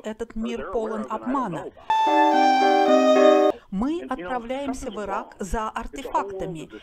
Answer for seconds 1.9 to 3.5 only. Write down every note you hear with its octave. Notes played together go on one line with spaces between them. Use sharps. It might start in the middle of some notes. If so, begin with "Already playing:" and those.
Already playing: A5
D#4 G4 D5 F#5
C4 G5
D#4 G4 D5 F#5
C4 D#5
D#4 G4 D5 F#5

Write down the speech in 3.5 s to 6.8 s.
Мы отправляемся в Ирак за артефактами.